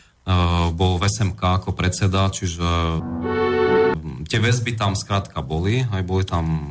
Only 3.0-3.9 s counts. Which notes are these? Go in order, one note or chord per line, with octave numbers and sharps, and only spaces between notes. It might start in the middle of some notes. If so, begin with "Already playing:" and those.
Already playing: F#1 E2
F#4 A4
D2 C3 G3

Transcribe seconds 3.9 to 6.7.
tie väzby tam skrátka boli, aj boli tam